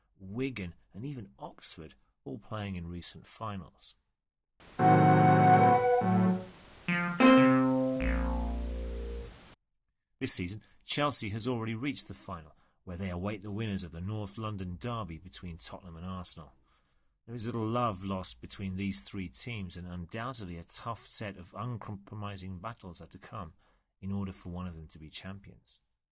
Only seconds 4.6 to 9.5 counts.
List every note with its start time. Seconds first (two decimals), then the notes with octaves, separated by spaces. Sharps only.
4.79 A2 C3 D#3 F#3 F#5
5.60 B4
6.01 A2 F#3
6.88 F3
7.20 A#3 C4 C5
7.37 C3
8.00 A#1